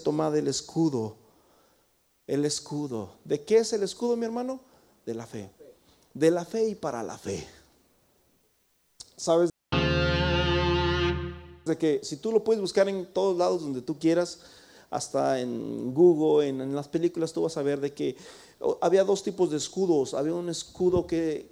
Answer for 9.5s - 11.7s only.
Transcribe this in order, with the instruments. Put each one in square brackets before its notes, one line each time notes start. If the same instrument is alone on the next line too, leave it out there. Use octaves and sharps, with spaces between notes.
[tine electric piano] D#2 C#3 [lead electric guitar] F3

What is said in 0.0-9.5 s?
tomad el escudo. El escudo. ¿De qué es el escudo, mi hermano? De la fe. De la fe y para la fe sabes